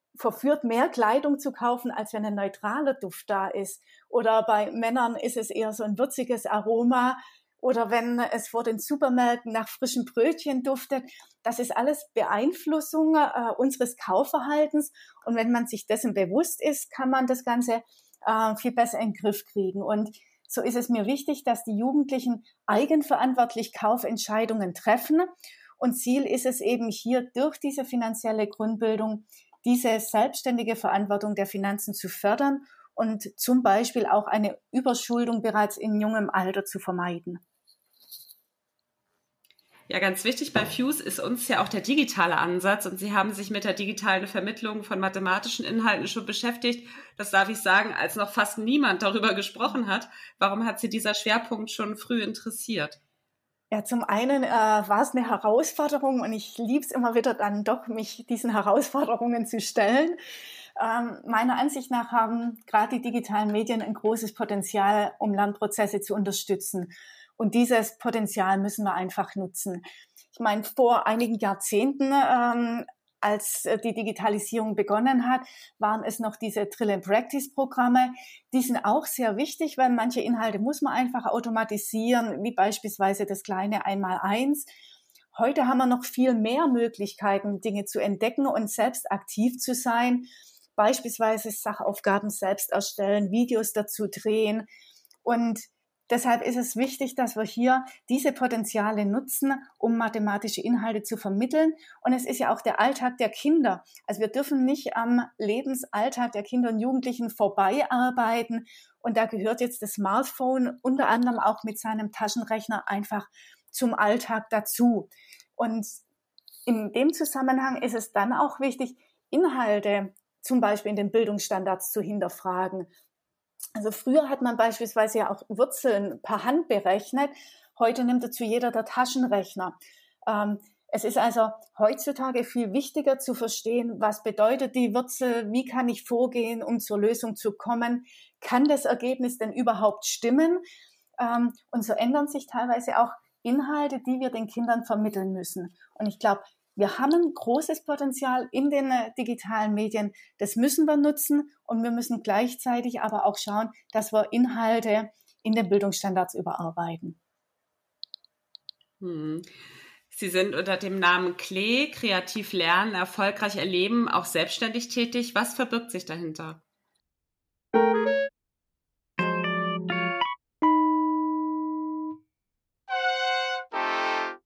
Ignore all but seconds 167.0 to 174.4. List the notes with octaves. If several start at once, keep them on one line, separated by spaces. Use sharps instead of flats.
A3 A#4 G5
G#4
C#5
F3 F#3 G#3 C5
D5
F4 C#5
B5 C#6
D#4 B5
C5 F#5
A3 C4 D#4 F4 G4 A4